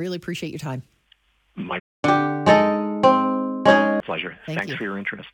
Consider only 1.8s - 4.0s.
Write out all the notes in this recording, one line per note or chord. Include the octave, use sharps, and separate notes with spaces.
D3 G4
G#3 D#4 A4 D#5
C4
G#3 C#4 D#4 G#4